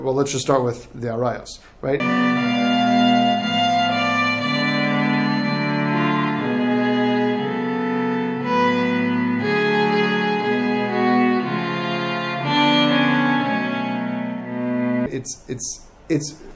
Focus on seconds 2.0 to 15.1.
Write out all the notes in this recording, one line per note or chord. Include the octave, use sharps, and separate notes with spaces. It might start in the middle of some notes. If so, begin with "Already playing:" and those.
Already playing: C#3 F#3 B3 D5
B2 G#3 B3 F5
A2 F3 B3 F5
D5
D3 G#3 B3 D5
D5
D3 F#3 A3
F4
B2 G#3 B3 G#4
C#3 F#3 B3 A4
A2 F#3 B3 B4
D3 F#3 A3 G#4
G#4
B2 G#3 B3 G#4
F#4
C#3 F3 A3 F4
D3 F3 B3 D4
C#4
B2 F#3 A3 C#4
B2 A3